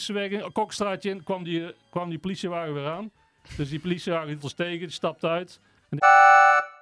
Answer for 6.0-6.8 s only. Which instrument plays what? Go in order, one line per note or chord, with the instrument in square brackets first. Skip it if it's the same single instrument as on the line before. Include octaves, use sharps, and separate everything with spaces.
[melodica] D5 F#5 E6 [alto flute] G5